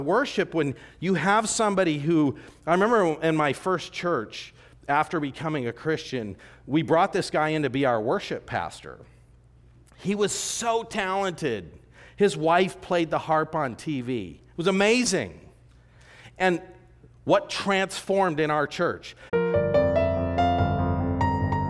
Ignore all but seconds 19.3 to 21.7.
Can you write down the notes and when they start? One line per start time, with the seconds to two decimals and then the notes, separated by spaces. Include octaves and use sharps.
19.33 F3 A#4
19.54 G1 D5
19.74 F2 D5
19.95 F2 E5
20.17 F2
20.37 F2 F5
20.58 G1 F5
20.79 F2
21.00 F2
21.21 G1 A#5
21.41 G1
21.52 A#5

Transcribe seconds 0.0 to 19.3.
worship when you have somebody who, I remember in my first church, after becoming a Christian, we brought this guy in to be our worship pastor. He was so talented. His wife played the harp on TV. It was amazing. And what transformed in our church?